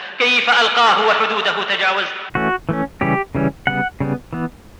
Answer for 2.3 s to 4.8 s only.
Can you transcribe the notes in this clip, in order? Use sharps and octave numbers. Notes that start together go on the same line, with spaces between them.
E3 A3 C#4 F#4
E3 A3 C#4
C#3 E3 G3 C#4 G4
C#3 E3 G3 C#4
C#3 G3 B3 F#5
C#3 G3 B3
E3 B3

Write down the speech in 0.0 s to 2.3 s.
كيف ألقاه وحدوده تجاوزت؟